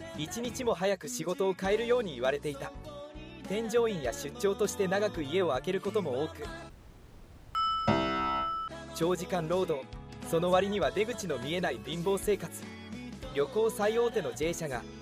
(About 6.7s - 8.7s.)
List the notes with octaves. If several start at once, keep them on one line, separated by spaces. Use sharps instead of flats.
E6
C2